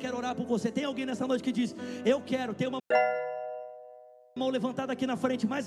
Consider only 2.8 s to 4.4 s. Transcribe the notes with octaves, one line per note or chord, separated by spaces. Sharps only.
B4 D#5 F#5 B5